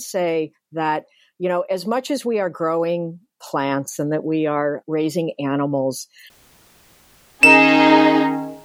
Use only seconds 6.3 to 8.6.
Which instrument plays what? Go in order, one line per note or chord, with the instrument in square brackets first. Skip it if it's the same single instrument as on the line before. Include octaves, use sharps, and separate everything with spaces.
[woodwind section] D#3 C#4 [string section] D#4 G#4 [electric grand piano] E7